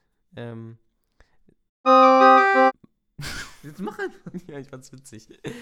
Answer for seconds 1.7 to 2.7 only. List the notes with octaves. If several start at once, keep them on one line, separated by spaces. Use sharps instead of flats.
C4 D#6
D6
G4 D#6
D6
C4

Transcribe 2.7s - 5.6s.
Jetzt mach einfach. ja, ich fand's witzig.